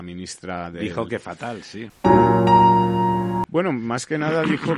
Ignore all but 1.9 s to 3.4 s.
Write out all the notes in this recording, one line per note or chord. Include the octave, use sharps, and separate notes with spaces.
A#2 F#3 C#4 A#5
A#5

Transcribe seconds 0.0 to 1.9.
ministra de Dijo que fatal, sí.